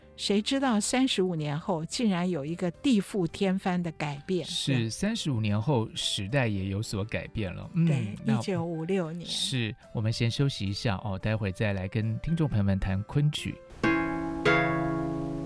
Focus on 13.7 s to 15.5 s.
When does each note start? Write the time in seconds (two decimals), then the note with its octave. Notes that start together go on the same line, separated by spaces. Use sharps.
13.83 E3 C#4 C5
14.45 C#3 E3 C#5 F5